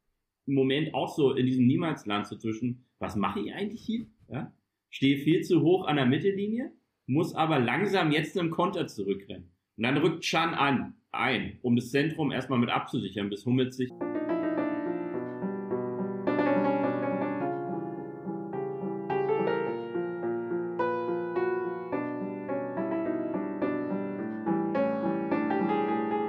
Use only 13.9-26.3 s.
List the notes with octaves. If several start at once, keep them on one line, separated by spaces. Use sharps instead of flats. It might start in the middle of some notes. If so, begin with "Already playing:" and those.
Already playing: A#2 F3
A#2 D4
D#4
F3 E4
D#4
A#2 D4
F3
B2
G3
B2
G3
B2 D4
D4
C#4
G3
C#4
B2 D4
C#4
G3
D4
C#3 F4
E3 G3
C#3
E3 G3
C#3 G4
E3 G3
C#3 G4
A4
E3 G3
A#4
A#2
F3
A#2
F3
A#2 B4
F3
A#2 F#4
F3
B2 D4
G3
B2 C#4
G3 E4
E4
B2 D#4
G3 D4
B2 D4
G3
A2
E3 G3
A2 C#4
E3 G3
A2 D4
G4
E3 G3
G#4
A2 G#4
G#4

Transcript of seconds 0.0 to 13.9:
Moment auch so in diesem Niemalsland so zwischen, was mache ich eigentlich hier? Ja? Stehe viel zu hoch an der Mittellinie muss aber langsam jetzt im Konter zurückrennen. Und dann rückt Chan an, ein, um das Zentrum erstmal mit abzusichern, bis Hummels sich